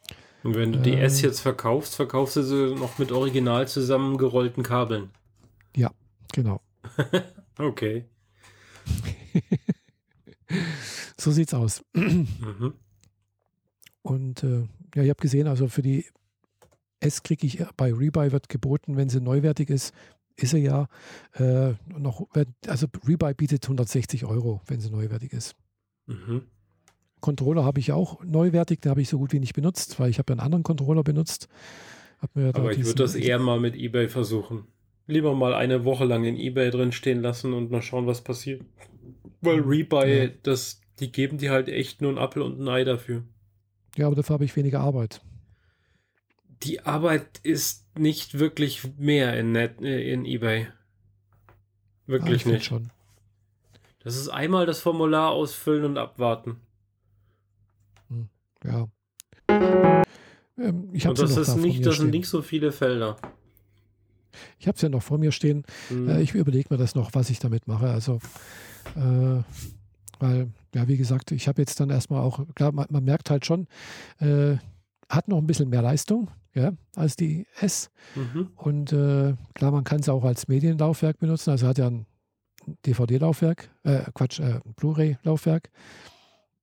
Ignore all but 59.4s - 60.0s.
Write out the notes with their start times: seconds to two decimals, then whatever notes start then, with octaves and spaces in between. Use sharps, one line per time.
59.49 G#3
59.61 F#3
59.72 F#3
59.84 E3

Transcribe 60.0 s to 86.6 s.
Ähm, ich und das ist nicht, das sind nicht so viele Felder. Ich habe es ja noch vor mir stehen. Mhm. Äh, ich überlege mir das noch, was ich damit mache. Also, äh, weil, ja, wie gesagt, ich habe jetzt dann erstmal auch, klar, man, man merkt halt schon, äh, hat noch ein bisschen mehr Leistung ja, als die S. Mhm. Und äh, klar, man kann es auch als Medienlaufwerk benutzen. Also hat ja ein DVD-Laufwerk, äh, Quatsch, äh, Blu-ray-Laufwerk.